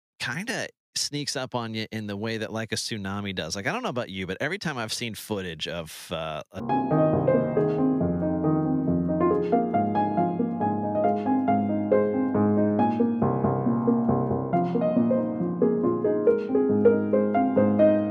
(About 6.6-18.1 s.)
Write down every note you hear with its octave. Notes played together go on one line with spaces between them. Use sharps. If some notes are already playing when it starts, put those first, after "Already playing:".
Already playing: C2 A#3
C3 G#5
D#3
D#5
C2
C5
A#3
D#3 G#4
C4
F2
D#4
D#3
C4
F2
D#4
F4
F3 G#4
A#3 F5
G#2 F5
D#4 G#5
F3 F5
A#3
G#2 G#5
D#4
D#5
G#3 F5
C4 G#5
G#2 F5
D#4
G#3 C5
C4
G#2
D#4
A#2 G#5
A#3
C2
C2
A#2
A#3
C2
C2
F3 F5
A#3
D#5
A#2
C5
D#4
F3
A#3 G#4
A#2 F4
D#4 G#4
G#3 A#4
C4
G#4
G#2
A#4
D#4
G#3 C5
C4 F5
G#2 C5
D#4 D#5